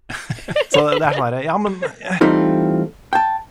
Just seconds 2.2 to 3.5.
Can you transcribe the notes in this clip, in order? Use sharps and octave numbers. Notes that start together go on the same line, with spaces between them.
E3 G3 A3 C4 D#4 F4
G5 A5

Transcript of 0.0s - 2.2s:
Så det er sånn herre Ja, men